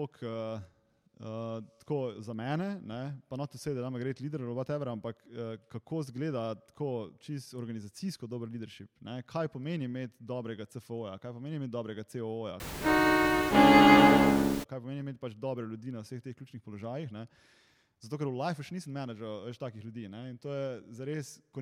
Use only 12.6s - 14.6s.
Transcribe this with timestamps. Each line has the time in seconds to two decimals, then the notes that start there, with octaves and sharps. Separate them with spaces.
12.82 D3 D#4 F#4
13.52 C#2 D3 C#4 D4 G#4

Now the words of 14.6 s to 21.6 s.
kaj pomeni imeti pač dobre ljudi na vseh teh ključnih položajih. Ne? Zato, ker v life še nisem menedžer več takih ljudi. Ne? In to je zares, ko